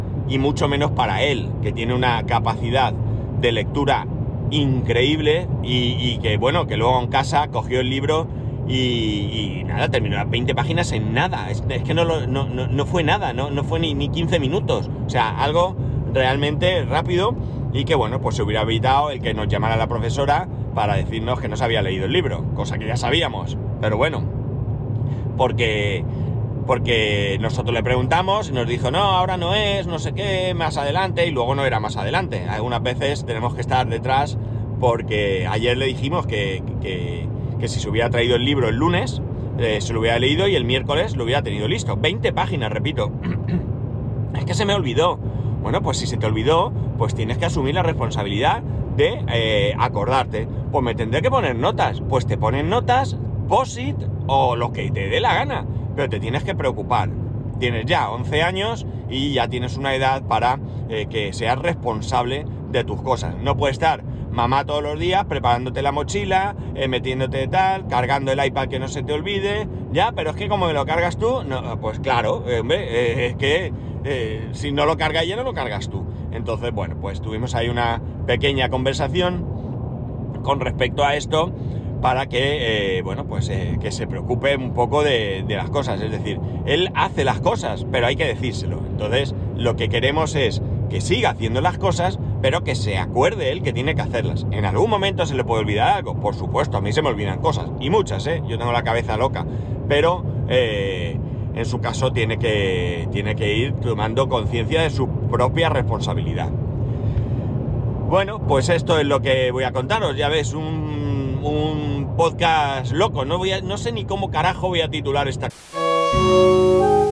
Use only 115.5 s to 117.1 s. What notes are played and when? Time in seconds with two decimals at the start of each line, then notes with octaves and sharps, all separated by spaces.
115.74 E3 C#5
116.13 D#2 G#2 B2 F#3
116.79 G#4 G5